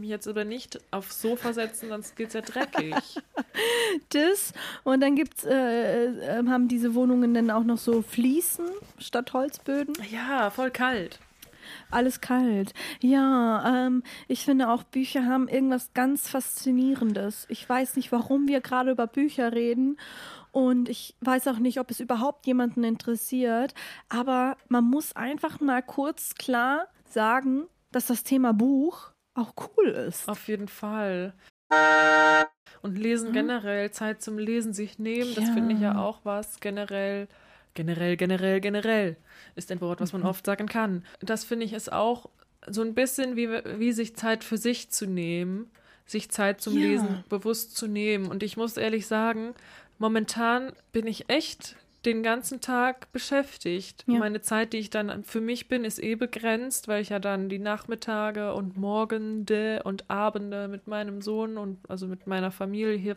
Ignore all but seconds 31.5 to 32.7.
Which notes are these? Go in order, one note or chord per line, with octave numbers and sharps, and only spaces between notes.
D#4 A#4 G5 A#5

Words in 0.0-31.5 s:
mich jetzt oder nicht aufs Sofa setzen, sonst geht's ja dreckig. das und dann gibt's, äh, äh, haben diese Wohnungen dann auch noch so Fliesen statt Holzböden. Ja, voll kalt. Alles kalt. Ja, ähm, ich finde auch Bücher haben irgendwas ganz Faszinierendes. Ich weiß nicht, warum wir gerade über Bücher reden und ich weiß auch nicht, ob es überhaupt jemanden interessiert, aber man muss einfach mal kurz klar sagen, dass das Thema Buch auch cool ist. Auf jeden Fall.